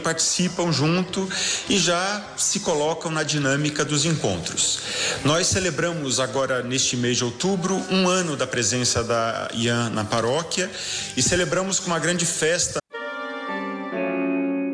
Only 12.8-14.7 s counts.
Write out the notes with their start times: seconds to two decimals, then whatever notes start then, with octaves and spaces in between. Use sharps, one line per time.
12.94 C4 C#4 A#4 D5
13.49 G3 A5
13.92 F3 F#3 A3 C#4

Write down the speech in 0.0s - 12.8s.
participam junto e já se colocam na dinâmica dos encontros. Nós celebramos agora, neste mês de outubro, um ano da presença da IAN na paróquia e celebramos com uma grande festa